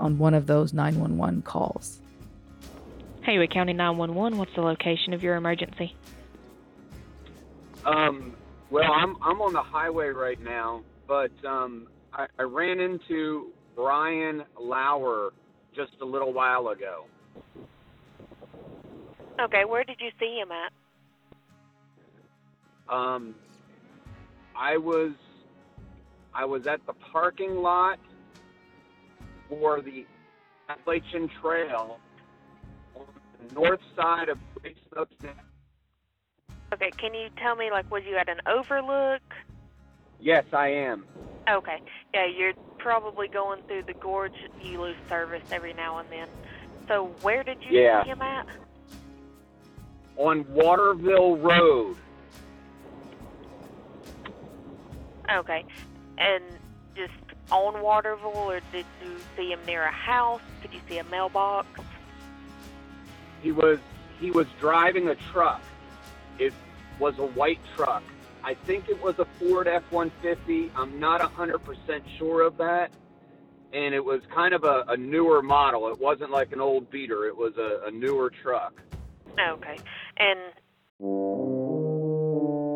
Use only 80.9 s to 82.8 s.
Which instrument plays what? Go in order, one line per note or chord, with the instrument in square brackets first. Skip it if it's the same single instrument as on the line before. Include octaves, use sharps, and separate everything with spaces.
[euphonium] G2
C3
D#3
D#3
D3